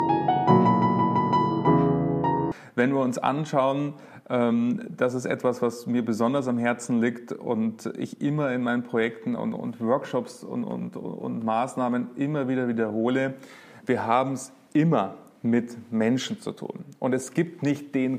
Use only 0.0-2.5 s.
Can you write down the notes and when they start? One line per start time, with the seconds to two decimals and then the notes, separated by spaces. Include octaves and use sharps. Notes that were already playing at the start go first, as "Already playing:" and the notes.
Already playing: F#1 C#3 E3 A#5
0.09 G#5
0.28 F#5
0.47 B1 A#2 F#3 B5
0.65 B5
0.82 B5
0.99 B5
1.16 B5
1.33 B5
1.65 E2 C#3 E3 B5
2.24 A#5